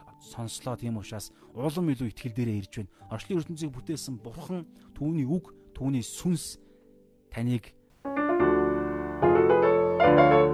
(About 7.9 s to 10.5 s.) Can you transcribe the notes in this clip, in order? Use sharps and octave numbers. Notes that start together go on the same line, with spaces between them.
C#4
D4
F4
D2 D3 F3 D4 F#4
F1 F2 F3 F4 G#4
F#4 A4
G#4 B4
A4 C#5
F5
D2 D3 F3 B4 D5
C#5 F5
A4 C#5